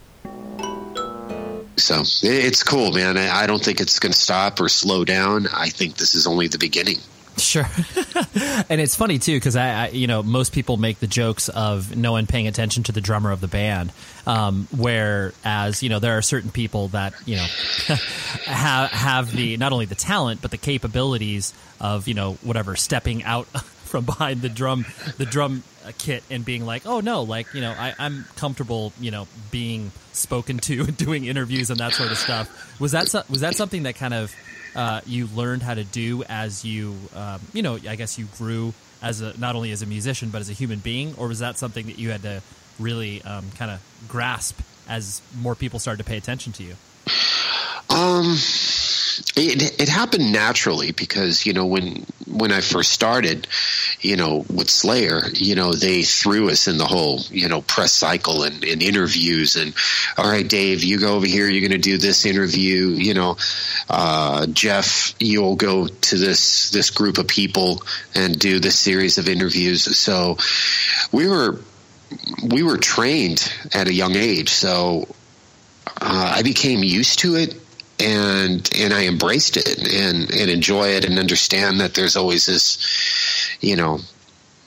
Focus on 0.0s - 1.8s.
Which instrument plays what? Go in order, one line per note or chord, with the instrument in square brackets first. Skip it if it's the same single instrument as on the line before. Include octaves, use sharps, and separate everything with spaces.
[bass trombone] B1 [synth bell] G#3
[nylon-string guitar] E4 F#4 G4 [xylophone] A5 B5
[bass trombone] A#2 [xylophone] B4 E6
[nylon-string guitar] F2 A3 D#5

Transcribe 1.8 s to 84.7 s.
So it's cool, man. I don't think it's going to stop or slow down. I think this is only the beginning. Sure, and it's funny too because I, I, you know, most people make the jokes of no one paying attention to the drummer of the band, um, whereas you know there are certain people that you know have have the not only the talent but the capabilities of you know whatever stepping out from behind the drum the drum kit and being like, oh no, like you know I, I'm comfortable, you know, being spoken to and doing interviews and that sort of stuff. Was that was that something that kind of uh, you learned how to do as you um, you know I guess you grew as a not only as a musician but as a human being, or was that something that you had to really um, kind of grasp as more people started to pay attention to you? Um, it it happened naturally because you know when when I first started, you know with Slayer, you know they threw us in the whole you know press cycle and, and interviews and all right, Dave, you go over here, you're going to do this interview. You know, uh, Jeff, you'll go to this this group of people and do this series of interviews. So we were we were trained at a young age, so uh, I became used to it and and I embraced it and and enjoy it and understand that there's always this you know